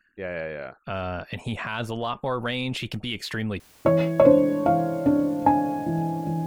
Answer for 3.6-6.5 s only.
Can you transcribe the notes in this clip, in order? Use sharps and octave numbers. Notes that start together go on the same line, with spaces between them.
E3 C#5
C#5
D4 C5
E3 F5
D4
D4 G#5
E3
E3